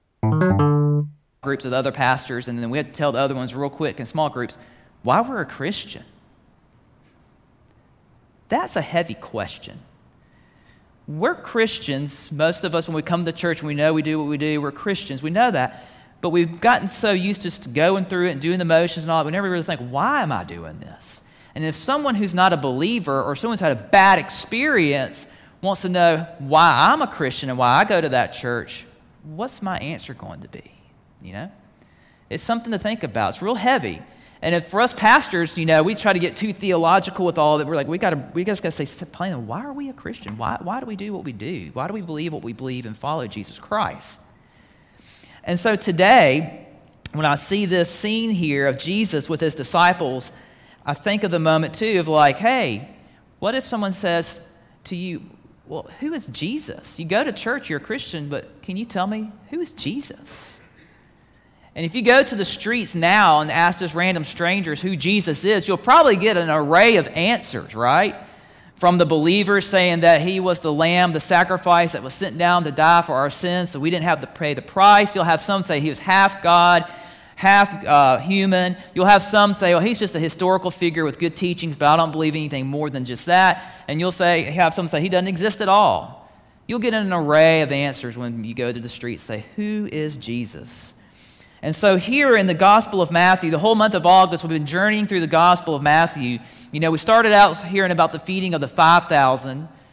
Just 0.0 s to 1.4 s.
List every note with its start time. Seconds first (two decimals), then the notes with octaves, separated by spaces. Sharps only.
0.23 A2
0.32 D#3
0.41 F#3
0.50 G2
0.59 D3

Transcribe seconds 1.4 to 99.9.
groups with other pastors, and then we had to tell the other ones real quick in small groups why we're a Christian. That's a heavy question. We're Christians. Most of us, when we come to church, we know we do what we do. We're Christians. We know that. But we've gotten so used to just going through it and doing the motions and all that, we never really think, why am I doing this? And if someone who's not a believer or someone's had a bad experience wants to know why I'm a Christian and why I go to that church, what's my answer going to be? You know? It's something to think about. It's real heavy. And for us pastors, you know, we try to get too theological with all that, we're like, we got to, we just got to say plain, why are we a Christian? Why, why do we do what we do? Why do we believe what we believe and follow Jesus Christ? And so today, when I see this scene here of Jesus with his disciples, I think of the moment too of like, hey, what if someone says to you, well, who is Jesus? You go to church, you're a Christian, but can you tell me who is Jesus? And if you go to the streets now and ask just random strangers who Jesus is, you'll probably get an array of answers, right? From the believers saying that he was the lamb, the sacrifice that was sent down to die for our sins, so we didn't have to pay the price. You'll have some say he was half God, half uh, human. You'll have some say, well, he's just a historical figure with good teachings, but I don't believe anything more than just that. And you'll say, have some say he doesn't exist at all. You'll get an array of answers when you go to the streets, and say, who is Jesus? And so, here in the Gospel of Matthew, the whole month of August, we've been journeying through the Gospel of Matthew. You know, we started out hearing about the feeding of the 5,000.